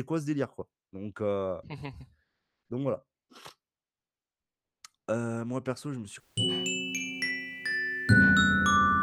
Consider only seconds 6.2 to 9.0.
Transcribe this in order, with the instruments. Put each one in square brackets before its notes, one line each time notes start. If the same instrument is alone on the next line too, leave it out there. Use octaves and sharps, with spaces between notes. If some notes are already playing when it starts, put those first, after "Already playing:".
[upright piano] C3 F#3 C4 F#4 [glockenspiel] F#7
[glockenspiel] E7
D7
B6
A6
[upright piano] F#1 E2 C3 G3 [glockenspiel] F#6
[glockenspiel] E6
D6